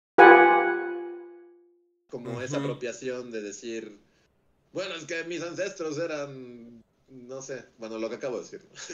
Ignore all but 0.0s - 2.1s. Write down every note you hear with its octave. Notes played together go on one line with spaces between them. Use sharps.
F4 G4 B4 F#5 G#5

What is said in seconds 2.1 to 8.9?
como uh -huh. esa apropiación de decir bueno es que mis ancestros eran no sé, bueno, lo que acabo de decir.